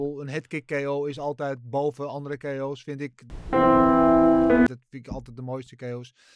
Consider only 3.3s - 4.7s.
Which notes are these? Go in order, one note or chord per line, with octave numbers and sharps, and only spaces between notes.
E3 C4
B3